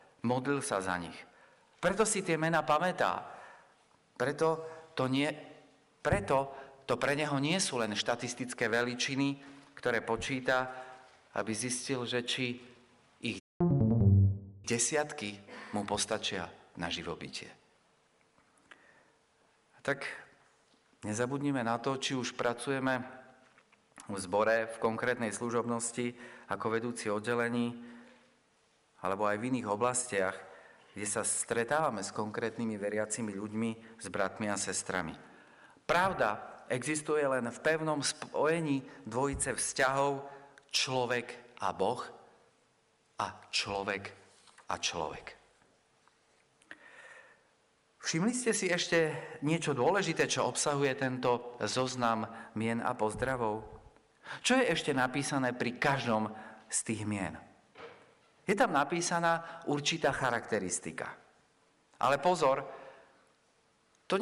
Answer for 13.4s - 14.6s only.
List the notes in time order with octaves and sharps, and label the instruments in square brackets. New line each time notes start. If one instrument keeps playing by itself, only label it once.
[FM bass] F3
C#3
A2
A#2
G2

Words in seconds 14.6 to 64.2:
desiatky mu postačia na živobytie. Tak nezabudnime na to, či už pracujeme v zbore, v konkrétnej služobnosti, ako vedúci oddelení, alebo aj v iných oblastiach, kde sa stretávame s konkrétnymi veriacimi ľuďmi, s bratmi a sestrami. Pravda existuje len v pevnom spojení dvojice vzťahov človek a Boh a človek a človek. Všimli ste si ešte niečo dôležité, čo obsahuje tento zoznam mien a pozdravov? Čo je ešte napísané pri každom z tých mien? Je tam napísaná určitá charakteristika. Ale pozor, to